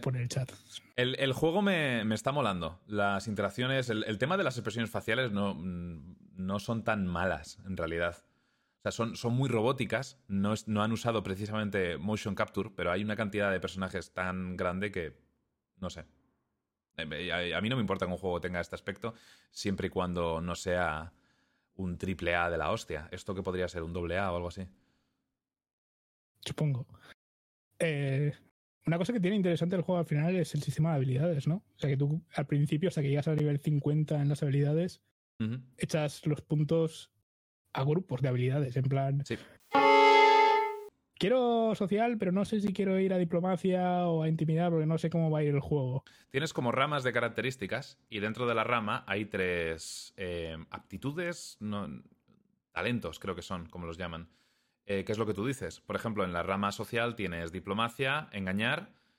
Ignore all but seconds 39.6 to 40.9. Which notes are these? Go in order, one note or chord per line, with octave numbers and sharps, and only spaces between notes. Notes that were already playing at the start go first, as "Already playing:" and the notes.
C#4 G#4 A4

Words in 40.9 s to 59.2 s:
quiero social, pero no sé si quiero ir a diplomacia o a intimidar porque no sé cómo va a ir el juego. Tienes como ramas de características y dentro de la rama hay tres eh, aptitudes, no, talentos creo que son, como los llaman. Eh, ¿Qué es lo que tú dices? Por ejemplo, en la rama social tienes diplomacia, engañar,